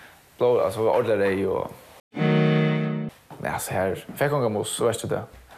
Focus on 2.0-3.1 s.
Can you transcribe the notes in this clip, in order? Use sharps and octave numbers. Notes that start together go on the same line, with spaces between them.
D#3 F#3 A3